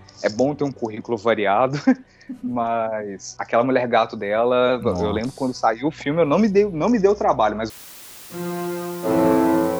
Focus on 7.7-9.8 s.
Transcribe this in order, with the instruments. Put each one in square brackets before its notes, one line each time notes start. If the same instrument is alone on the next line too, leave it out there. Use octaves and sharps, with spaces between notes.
[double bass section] F3
[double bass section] F2 E3 C4 [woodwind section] A2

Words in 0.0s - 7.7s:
é bom ter um currículo variado. Mas aquela mulher gato dela, Nossa. eu lembro quando saiu o filme, eu não me deu, não me deu trabalho, mas